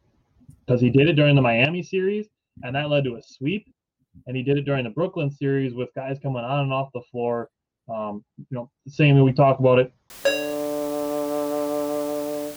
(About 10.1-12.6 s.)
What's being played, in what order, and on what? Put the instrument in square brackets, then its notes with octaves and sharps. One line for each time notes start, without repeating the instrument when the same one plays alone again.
[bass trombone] D3 [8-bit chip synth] C#5